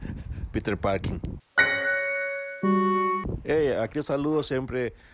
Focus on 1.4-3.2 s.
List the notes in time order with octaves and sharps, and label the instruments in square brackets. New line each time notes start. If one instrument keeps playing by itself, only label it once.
[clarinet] C#5 [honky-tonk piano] F#6 A#6 C#7
[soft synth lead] G3 [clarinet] F#4